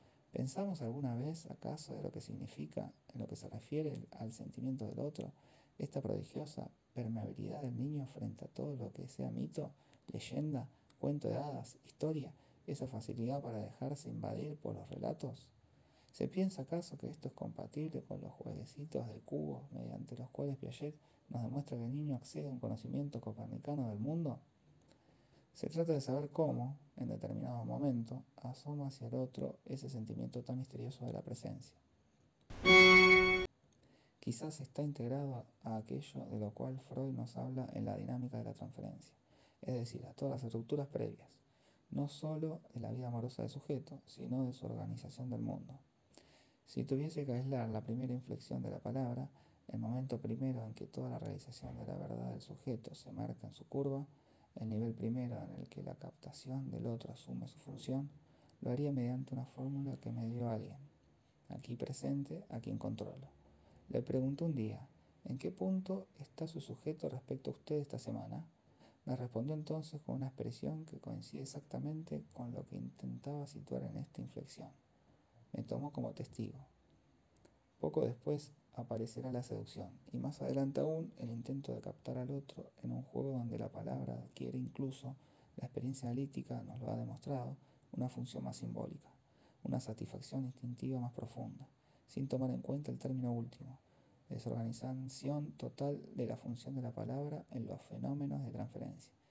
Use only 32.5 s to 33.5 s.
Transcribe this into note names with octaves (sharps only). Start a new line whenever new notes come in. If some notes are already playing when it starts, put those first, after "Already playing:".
F#3 C#6